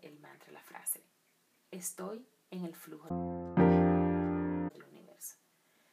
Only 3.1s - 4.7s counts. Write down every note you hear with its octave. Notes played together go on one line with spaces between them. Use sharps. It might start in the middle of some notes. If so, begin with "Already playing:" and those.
Already playing: F2 F3 C4
F2 F3 D4 G4 A#4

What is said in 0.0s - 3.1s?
el mantra, la frase. Estoy en el flujo